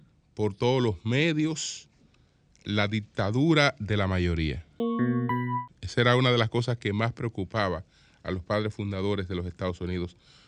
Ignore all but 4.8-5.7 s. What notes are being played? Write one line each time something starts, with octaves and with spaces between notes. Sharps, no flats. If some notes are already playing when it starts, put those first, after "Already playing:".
Already playing: A#3 C#6
B2
B2 B5